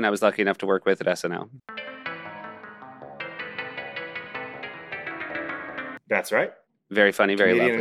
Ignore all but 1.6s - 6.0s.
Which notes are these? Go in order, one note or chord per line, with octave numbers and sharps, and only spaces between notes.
A3
C5 D5
C4
E3 B4 C#5
G#2
A3
G#3
C3
C#2
E3 A#4 C5
G#3 A4 B4
C3 A4 B4
C#2 B4 C#5
E3 B4 C#5
G#3 B4 C#5
C3 A4 B4
C#2
G#4 A#4
E3
D2 G4 A4
C#3 E4 F#4
D#4 F4
D2 D4 E4
F3 C#4 D#4
D2
C4 D4